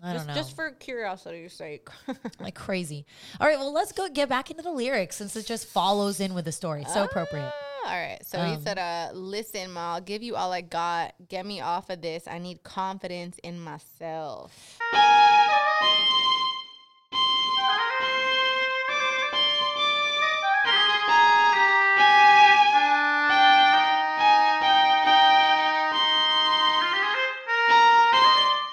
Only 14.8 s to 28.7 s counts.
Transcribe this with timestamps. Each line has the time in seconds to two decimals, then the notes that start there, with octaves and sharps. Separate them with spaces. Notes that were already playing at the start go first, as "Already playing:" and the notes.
Already playing: A#4
14.93 G#5
15.37 A#4
15.48 D#5
15.52 D5
15.66 D#5
15.81 C6
17.13 C6
17.58 G5
17.69 G#4
17.79 A#4
17.90 C5
18.01 C6
18.84 C5
18.89 D5 D6
19.00 C5
19.11 C5
19.23 D5
19.33 C6
19.77 D6
20.22 D#5
20.43 G5
20.54 G#5
20.65 A#4 C6
20.72 G4
20.76 G#4
20.87 G#4
20.98 G#4
21.09 A#5
21.53 G4
21.97 G#5
22.41 G4
22.74 D4
23.30 G5
23.73 D#4
24.18 G#5
24.61 G5
25.05 D#4 G5
25.93 D#4 C6
26.81 F4
26.93 G4
27.03 G#4
27.14 C5
27.47 A#4
27.69 A#5
28.13 C5 C6
28.25 D#5
28.35 D5